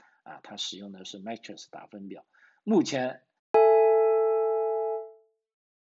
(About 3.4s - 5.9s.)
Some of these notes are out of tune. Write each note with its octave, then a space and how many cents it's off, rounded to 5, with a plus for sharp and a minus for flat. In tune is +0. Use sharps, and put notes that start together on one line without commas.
A4 +10 E5 +10 G#5 +0